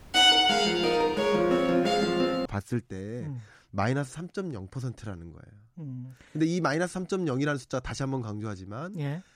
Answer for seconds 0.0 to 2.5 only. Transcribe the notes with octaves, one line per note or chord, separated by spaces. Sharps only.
D#4 F#5
A#4
G#3 F5
F3
D#4 A#4
A#4
G#3 C#5
F3
C4 C#5
F3
G#3 F5
F3
C4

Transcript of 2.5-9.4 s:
봤을 때 음. 마이너스 3.0%라는 거예요. 음. 근데 이 마이너스 3.0이라는 숫자 다시 한번 강조하지만 예.